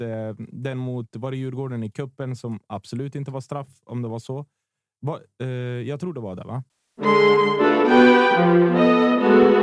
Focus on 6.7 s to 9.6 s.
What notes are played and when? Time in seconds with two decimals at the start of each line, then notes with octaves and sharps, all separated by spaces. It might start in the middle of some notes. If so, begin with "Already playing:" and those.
7.00 D3 G#3 C6
7.57 A3 D4 F4 F#4 A4 B4
7.86 B3 F#4 G4 B4 G5
8.34 F3 F4 G4
8.71 B3 A4 D#5
9.19 G#3 A3 B3 F#4 A4